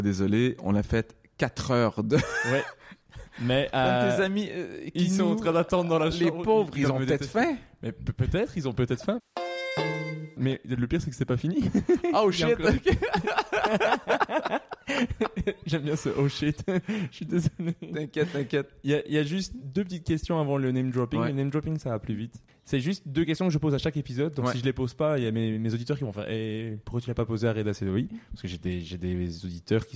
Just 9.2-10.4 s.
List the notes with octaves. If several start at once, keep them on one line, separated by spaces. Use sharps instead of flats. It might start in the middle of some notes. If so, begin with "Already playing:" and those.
F4 C5
D#3 E4 A4 C#5